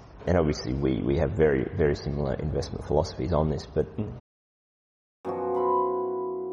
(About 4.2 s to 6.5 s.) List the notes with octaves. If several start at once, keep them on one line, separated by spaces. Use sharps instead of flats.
F#2 B2 F3 F#4
E4 B5 C6